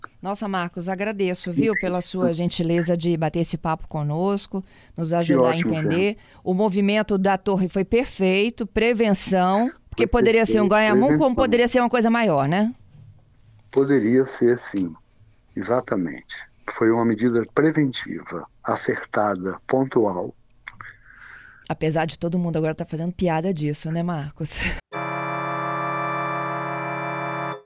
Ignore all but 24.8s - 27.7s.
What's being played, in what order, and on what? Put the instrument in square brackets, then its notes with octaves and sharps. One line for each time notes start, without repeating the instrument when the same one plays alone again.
[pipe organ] C#3 F3 E4 D5 D6